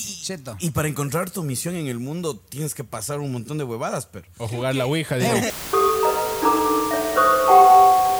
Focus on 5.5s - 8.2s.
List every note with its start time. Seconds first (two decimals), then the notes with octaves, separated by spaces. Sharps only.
5.73 G4 A4 D#6
6.03 B4 D#5 A#5
6.42 D4 D#4 A4 A#4 A#5 D6
6.91 C#5 E5
7.16 B4 C5 C#6 D#6
7.47 G4 B4 F#5 G5 A5 C#6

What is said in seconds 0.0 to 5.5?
Cheto. Y para encontrar tu misión en el mundo tienes que pasar un montón de huevadas, pero. O jugar la Ouija, digo.